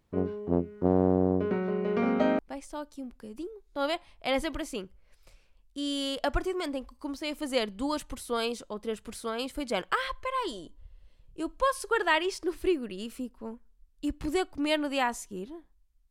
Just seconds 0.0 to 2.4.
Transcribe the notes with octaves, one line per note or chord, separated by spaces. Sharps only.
F#2 G#3
F2
F#2
G#3
F#3
G#3
G#3
A#3
G#3 C4
C4 D#4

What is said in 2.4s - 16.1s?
Vai só aqui um bocadinho. Estão a ver? Era sempre assim. E a partir do momento em que comecei a fazer duas porções ou três porções, foi de género: ah, peraí, eu posso guardar isto no frigorífico e poder comer no dia a seguir?